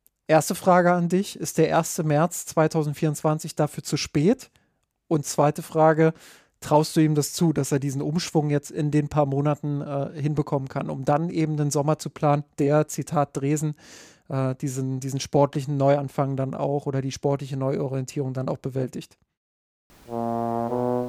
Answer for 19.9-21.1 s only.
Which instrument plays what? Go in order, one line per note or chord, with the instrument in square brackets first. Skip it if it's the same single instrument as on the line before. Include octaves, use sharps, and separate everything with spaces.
[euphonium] A#2
B2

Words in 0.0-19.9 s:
erste Frage an dich: Ist der 1. März 2024 dafür zu spät? Und zweite Frage: Traust du ihm das zu, dass er diesen Umschwung jetzt in den paar Monaten äh, hinbekommen kann, um dann eben den Sommer zu planen, der, Zitat Dresen, äh, diesen, diesen sportlichen Neuanfang dann auch oder die sportliche Neuorientierung dann auch bewältigt.